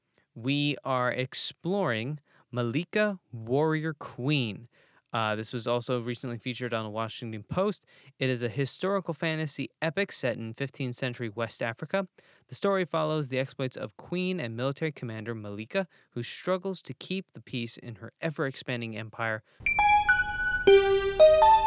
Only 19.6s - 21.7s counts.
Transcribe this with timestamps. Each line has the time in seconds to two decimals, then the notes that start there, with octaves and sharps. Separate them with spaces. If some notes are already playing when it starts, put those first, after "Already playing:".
19.66 D7
19.79 G#5
20.09 F#6
20.67 G4
21.20 D#5
21.42 A5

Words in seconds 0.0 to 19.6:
we are exploring Malika Warrior Queen, uh, this was also recently featured on the Washington Post. It is a historical fantasy epic set in 15th century West Africa. The story follows the exploits of Queen and military commander Malika, who struggles to keep the peace in her ever expanding empire.